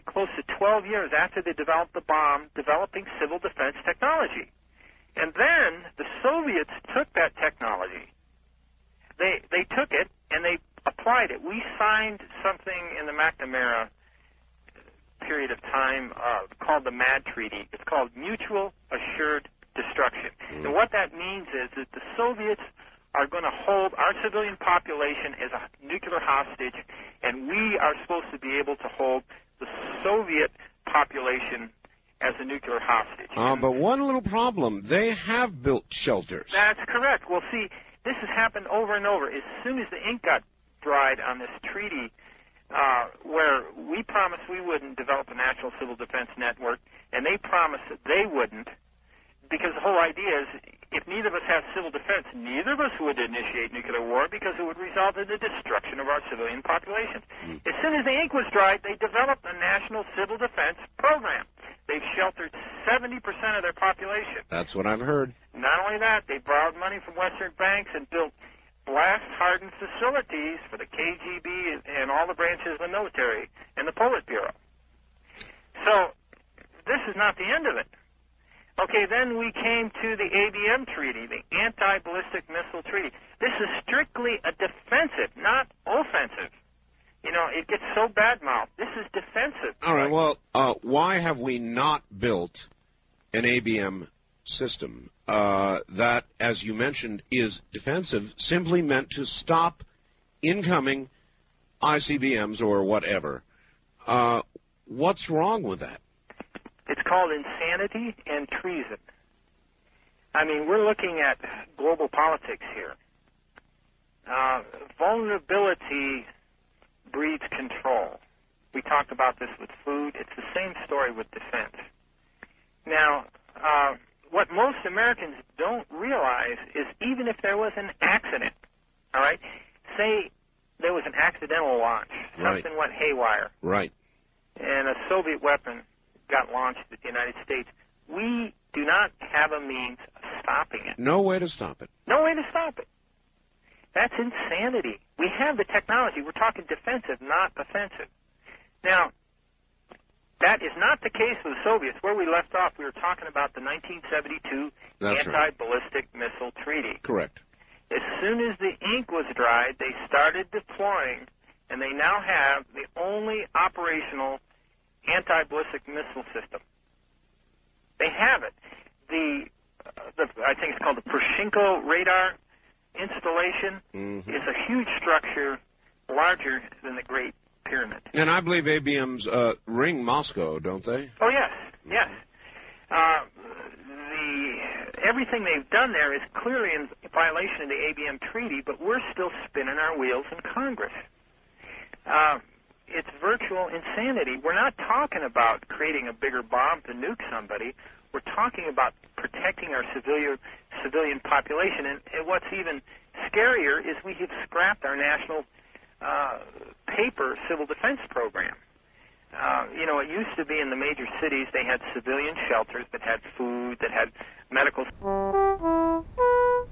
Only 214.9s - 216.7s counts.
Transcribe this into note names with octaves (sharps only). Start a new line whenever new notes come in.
G3
G4
E4
B4